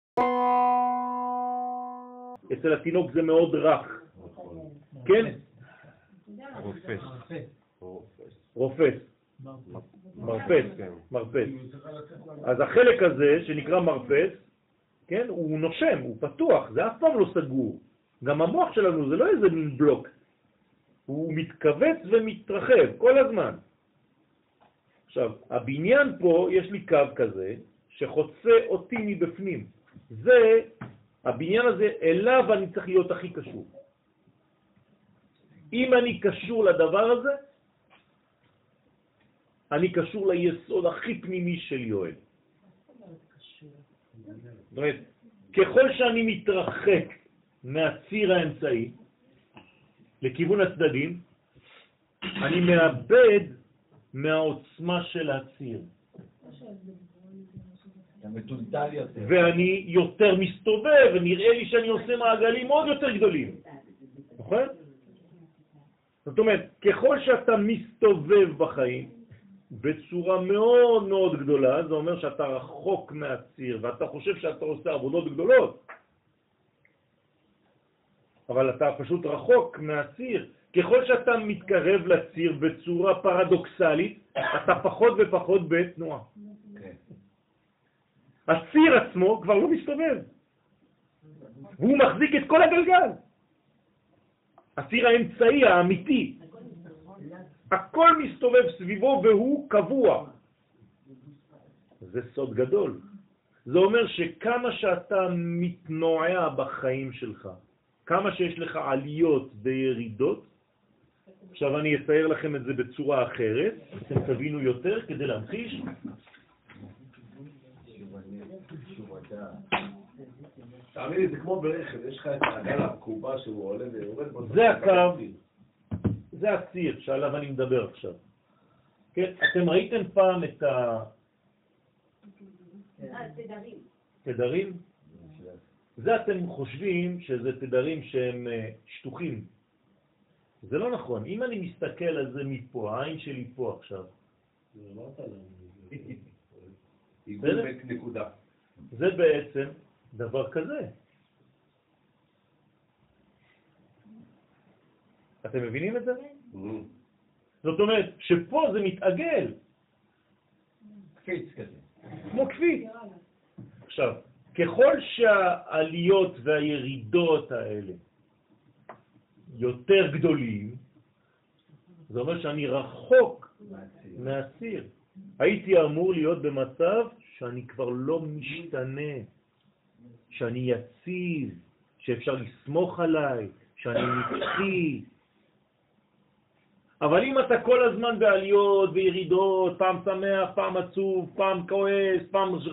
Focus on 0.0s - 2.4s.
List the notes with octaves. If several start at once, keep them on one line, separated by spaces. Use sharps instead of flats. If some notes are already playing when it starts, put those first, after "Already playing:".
B3 C6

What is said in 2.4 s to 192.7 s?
אצל התינוק זה מאוד רך, כן? רופס. רופס. מרפס, מרפס. אז החלק הזה, שנקרא מרפס, כן, הוא נושם, הוא פתוח, זה אף פעם לא סגור. גם המוח שלנו זה לא איזה מין בלוק, הוא מתכווץ ומתרחב כל הזמן. עכשיו, הבניין פה, יש לי קו כזה, שחוצה אותי מבפנים. זה, הבניין הזה, אליו אני צריך להיות הכי קשור. אם אני קשור לדבר הזה, אני קשור ליסוד הכי פנימי של יואל. זאת אומרת, ככל שאני מתרחק מהציר האמצעי לכיוון הצדדים, אני מאבד מהעוצמה של הציר. אתה מטולטל יותר. ואני יותר מסתובב, ונראה לי שאני עושה מעגלים עוד יותר גדולים. נכון? זאת אומרת, ככל שאתה מסתובב בחיים בצורה מאוד מאוד גדולה, זה אומר שאתה רחוק מהציר, ואתה חושב שאתה עושה עבודות גדולות. אבל אתה פשוט רחוק מהציר. ככל שאתה מתקרב לציר בצורה פרדוקסלית, אתה פחות ופחות בתנועה. כן. הציר עצמו כבר לא מסתובב, והוא מחזיק את כל הגלגל. הציר האמצעי, האמיתי, הכל מסתובב סביבו והוא קבוע. זה סוד גדול. זה אומר שכמה שאתה מתנועע בחיים שלך, כמה שיש לך עליות וירידות, עכשיו אני אצייר לכם את זה בצורה אחרת, אתם תבינו יותר כדי להמחיש. תאמין לי, זה כמו ברכב, יש לך את הגל הקובה שהוא עולה ויורד בו. זה הקו, זה הציר שעליו אני מדבר עכשיו. כן, אתם ראיתם פעם את תדרים. התדרים? זה אתם חושבים שזה תדרים שהם אה, שטוחים. זה לא נכון. אם אני מסתכל על זה מפה, העין שלי פה עכשיו, עיגול בית נקודה. זה בעצם דבר כזה. אתם מבינים את זה? זאת אומרת, שפה זה מתעגל, קפיץ כזה. כמו קפיץ. עכשיו, ככל שהעליות והירידות האלה יותר גדולים, זה אומר שאני רחוק מהציר. הייתי אמור להיות במצב שאני כבר לא משתנה, שאני יציב, שאפשר לסמוך עליי, שאני נצחי. אבל אם אתה כל הזמן בעליות וירידות, פעם שמח, פעם עצוב, פעם כועס, פעם